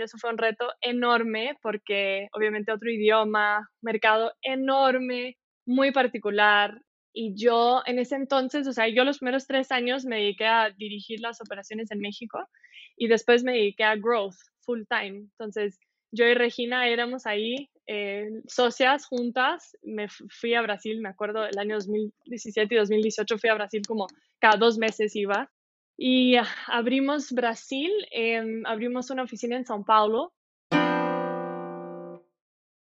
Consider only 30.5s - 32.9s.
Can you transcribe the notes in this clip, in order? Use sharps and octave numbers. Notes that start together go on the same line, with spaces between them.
F3 B3 C4 D4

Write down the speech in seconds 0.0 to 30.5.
Eso fue un reto enorme porque obviamente otro idioma, mercado enorme, muy particular, y yo en ese entonces, o sea, yo los primeros tres años me dediqué a dirigir las operaciones en México y después me dediqué a growth full time. Entonces, yo y Regina éramos ahí eh, socias juntas. Me fui a Brasil, me acuerdo, el año 2017 y 2018 fui a Brasil como cada dos meses iba. Y abrimos Brasil, em, abrimos una oficina en São Paulo